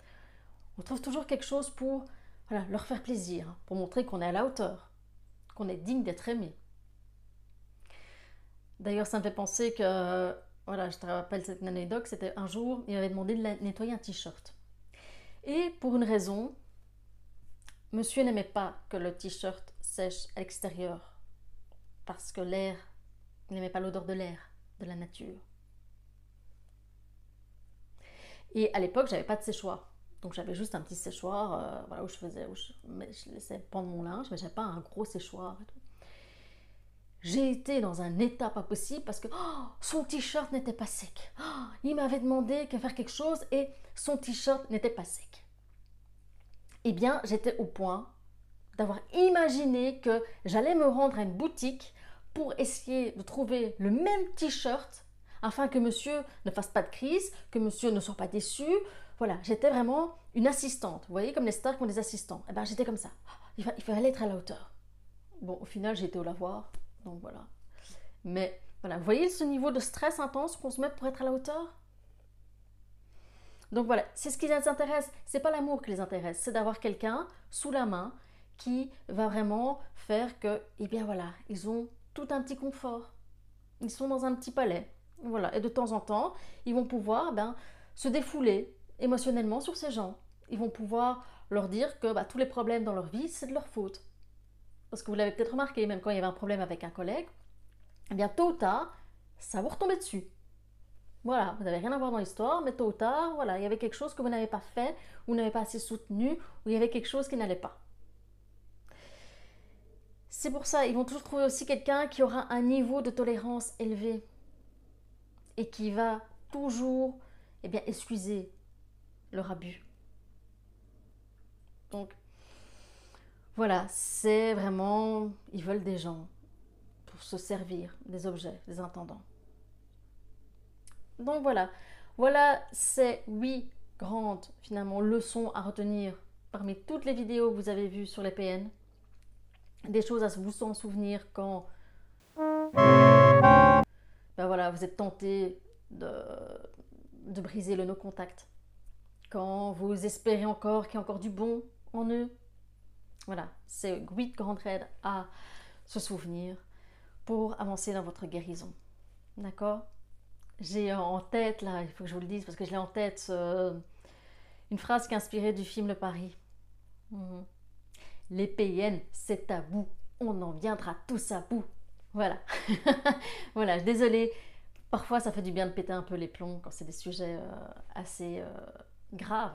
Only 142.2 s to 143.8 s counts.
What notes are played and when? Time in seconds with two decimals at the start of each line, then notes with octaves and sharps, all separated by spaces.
142.38 D#4
142.77 A2 C3 C#5 E5 C6
143.42 D2 C#4 C5 C#5 G5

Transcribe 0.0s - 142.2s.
On trouve toujours quelque chose pour leur faire plaisir, pour montrer qu'on est à la hauteur, qu'on est digne d'être aimé. D'ailleurs, ça me fait penser que voilà, je te rappelle cette anecdote, c'était un jour, il avait demandé de nettoyer un t-shirt. Et pour une raison, monsieur n'aimait pas que le t-shirt sèche à l'extérieur. Parce que l'air, il n'aimait pas l'odeur de l'air, de la nature. Et à l'époque, j'avais pas de séchoir. Donc j'avais juste un petit séchoir euh, voilà, où je faisais, où je, je laissais pendre mon linge, mais j'avais pas un gros séchoir. J'ai été dans un état pas possible parce que oh, son t-shirt n'était pas sec. Oh, il m'avait demandé de faire quelque chose et son t-shirt n'était pas sec. Eh bien, j'étais au point d'avoir imaginé que j'allais me rendre à une boutique pour essayer de trouver le même t-shirt afin que monsieur ne fasse pas de crise, que monsieur ne soit pas déçu. Voilà, j'étais vraiment une assistante. Vous voyez, comme les stars qui ont des assistants. Eh bien, j'étais comme ça. Il fallait être à la hauteur. Bon, au final, j'ai été au lavoir. Donc voilà. Mais voilà, vous voyez ce niveau de stress intense qu'on se met pour être à la hauteur? Donc voilà, c'est ce qui les intéresse. C'est pas l'amour qui les intéresse, c'est d'avoir quelqu'un sous la main qui va vraiment faire que, eh bien voilà, ils ont tout un petit confort. Ils sont dans un petit palais. Voilà. Et de temps en temps, ils vont pouvoir ben, se défouler émotionnellement sur ces gens. Ils vont pouvoir leur dire que bah, tous les problèmes dans leur vie, c'est de leur faute. Parce que vous l'avez peut-être remarqué, même quand il y avait un problème avec un collègue, eh bien tôt ou tard, ça vous retomber dessus. Voilà, vous n'avez rien à voir dans l'histoire, mais tôt ou tard, voilà, il y avait quelque chose que vous n'avez pas fait, ou vous n'avez pas assez soutenu, ou il y avait quelque chose qui n'allait pas. C'est pour ça, ils vont toujours trouver aussi quelqu'un qui aura un niveau de tolérance élevé et qui va toujours eh bien, excuser leur abus. Donc, voilà, c'est vraiment, ils veulent des gens pour se servir des objets, des intendants. Donc voilà, voilà ces huit grandes finalement leçons à retenir parmi toutes les vidéos que vous avez vues sur les PN. Des choses à vous en souvenir quand